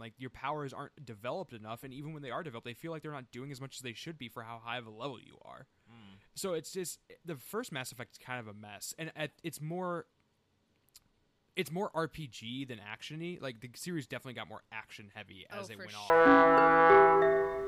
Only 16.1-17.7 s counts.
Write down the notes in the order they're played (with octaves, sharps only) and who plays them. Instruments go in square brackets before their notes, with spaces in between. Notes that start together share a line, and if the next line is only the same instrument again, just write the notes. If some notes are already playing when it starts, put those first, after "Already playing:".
Already playing: [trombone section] E3 [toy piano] E5
[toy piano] C#4
B4
G4
E5